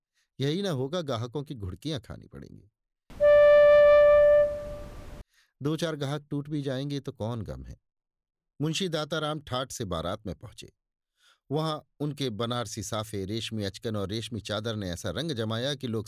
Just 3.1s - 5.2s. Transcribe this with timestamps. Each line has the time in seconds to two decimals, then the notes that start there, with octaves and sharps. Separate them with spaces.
3.21 D5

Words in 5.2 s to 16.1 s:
दो चार ग्राहक टूट भी जाएँगे तो कौन गम है? मुंशी दाताराम ठाट से बारात में पहुँचे। वहाँ उनके बनारसी साफे, रेशमी अचकन और रेशमी चादर ने ऐसा रंग जमाया कि लोग